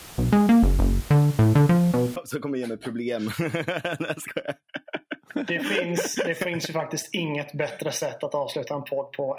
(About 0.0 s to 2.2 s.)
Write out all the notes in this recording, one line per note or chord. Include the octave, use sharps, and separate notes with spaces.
B1
G#3
A#3
F#1
F#1
D3
A2
D3
F3
B2